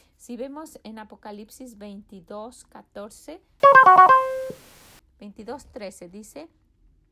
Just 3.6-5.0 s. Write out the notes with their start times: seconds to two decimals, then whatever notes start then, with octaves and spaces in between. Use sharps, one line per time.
3.63 C#5
3.75 C5
3.86 F#4
3.98 F#4
4.09 C5